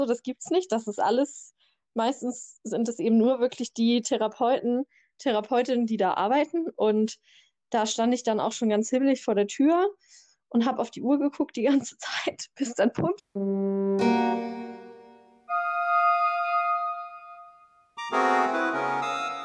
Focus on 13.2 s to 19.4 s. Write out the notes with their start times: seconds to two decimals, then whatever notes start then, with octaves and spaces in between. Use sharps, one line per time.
13.36 G3
13.99 A#3 F#4
15.49 F5 D#6
17.98 A#5 D6
18.12 A3 B3 C4 F#4 G#4 A#4
18.53 E4 B4
18.73 C#3 B3 C#4 A#4
19.02 F5 D#6 E6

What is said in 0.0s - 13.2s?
das gibt's nicht. Das ist alles, meistens sind es eben nur wirklich die Therapeuten, Therapeutinnen, die da arbeiten. Und da stand ich dann auch schon ganz himmelig vor der Tür und habe auf die Uhr geguckt die ganze Zeit, bis dann Punkt